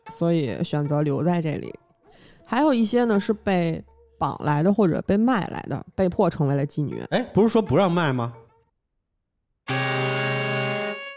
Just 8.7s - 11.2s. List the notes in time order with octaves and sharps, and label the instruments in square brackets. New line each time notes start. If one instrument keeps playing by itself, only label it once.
[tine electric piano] C3 [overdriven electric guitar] G#3 G4 [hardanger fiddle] C#5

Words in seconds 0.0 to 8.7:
所以选择留在这里。还有一些呢是被绑来的或者被卖来的，被迫成为了妓女。哎，不是说不让卖吗？